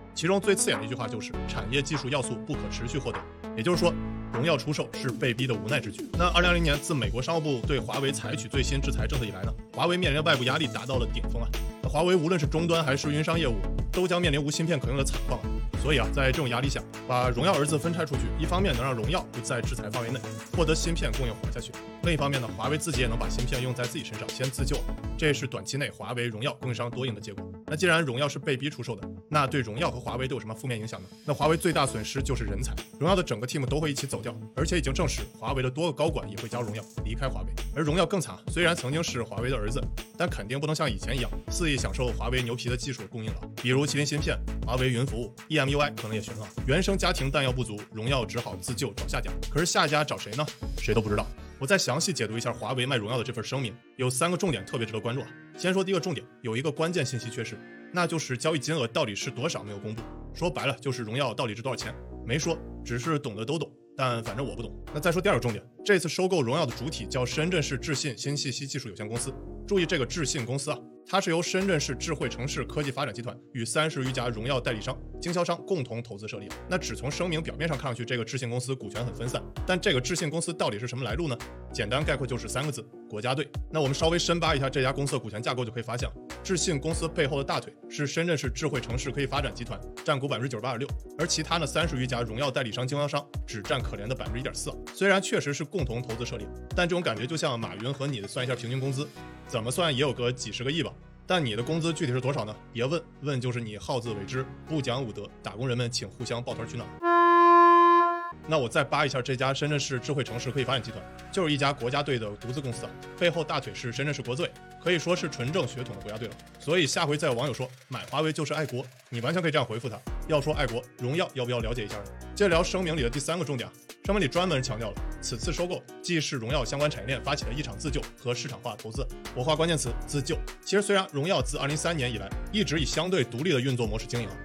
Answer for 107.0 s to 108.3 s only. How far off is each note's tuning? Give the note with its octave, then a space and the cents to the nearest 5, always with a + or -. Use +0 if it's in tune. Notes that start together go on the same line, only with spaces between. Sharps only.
F4 -25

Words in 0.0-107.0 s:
其中最刺眼的一句话就是产业技术要素不可持续获得。也就是说，荣耀出售是被逼的无奈之举。那二零二零年自美国商务部对华为采取最新制裁政策以来呢，华为面临的外部压力达到了顶峰啊。那华为无论是终端还是云商业务，都将面临无芯片可用的惨况。所以啊，在这种压力下，把荣耀儿子分拆出去，一方面能让荣耀不在制裁范围内，获得芯片供应活下去；另一方面呢，华为自己也能把芯片用在自己身上，先自救。这是短期内华为、荣耀供应商多赢的结果。那既然荣耀是被逼出售的，那对荣耀和华为都有什么负面影响呢？那华为最大损失就是人才，荣耀的整个 team 都会一起走掉，而且已经证实华为的多个高管也会加入荣耀，离开华为。而荣耀更惨，虽然曾经是华为的儿子，但肯定不能像以前一样肆意享受华为牛皮的技术供应了，比如麒麟芯片、华为云服务、EM。UI 可能也悬了，原生家庭弹药不足，荣耀只好自救找下家。可是下家找谁呢？谁都不知道。我再详细解读一下华为卖荣耀的这份声明，有三个重点特别值得关注啊。先说第一个重点，有一个关键信息缺失，那就是交易金额到底是多少没有公布。说白了就是荣耀到底值多少钱没说，只是懂的都懂，但反正我不懂。那再说第二个重点，这次收购荣耀的主体叫深圳市智信新信息技术有限公司，注意这个智信公司啊。它是由深圳市智慧城市科技发展集团与三十余家荣耀代理商、经销商共同投资设立。那只从声明表面上看上去，这个智信公司股权很分散。但这个智信公司到底是什么来路呢？简单概括就是三个字：国家队。那我们稍微深扒一下这家公司的股权架构，就可以发现，智信公司背后的大腿是深圳市智慧城市科技发展集团，占股百分之九十八点六，而其他呢三十余家荣耀代理商、经销商只占可怜的百分之一点四。虽然确实是共同投资设立，但这种感觉就像马云和你算一下平均工资，怎么算也有个几十个亿吧。但你的工资具体是多少呢？别问问就是你好自为之，不讲武德，打工人们请互相抱团取暖。